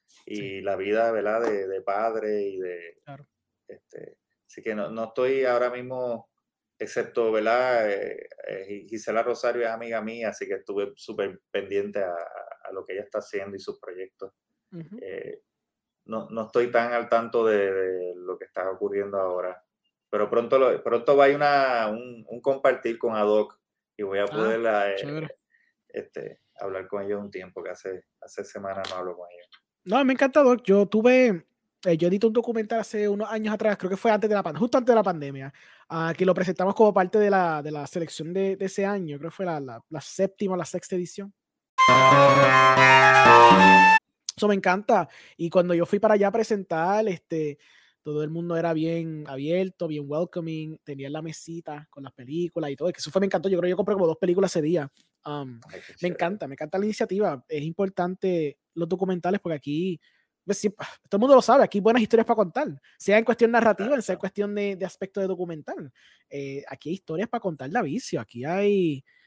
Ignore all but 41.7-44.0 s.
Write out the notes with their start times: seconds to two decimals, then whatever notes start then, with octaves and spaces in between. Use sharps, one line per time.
41.78 C6
41.88 B2
41.95 C3
42.11 C#3
42.27 C3 C#6
42.35 C#3
42.42 C3
42.52 C6
42.76 C3 B5
42.89 A#5
43.02 G#5
43.14 G#5
43.25 A#2 A5
43.42 A#5
43.50 F#2
43.59 A5